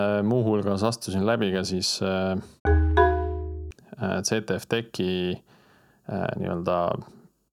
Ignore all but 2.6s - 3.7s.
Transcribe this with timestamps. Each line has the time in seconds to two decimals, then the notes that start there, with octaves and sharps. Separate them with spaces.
2.65 D#2 G#4
2.97 F#4 G#4 F5 B5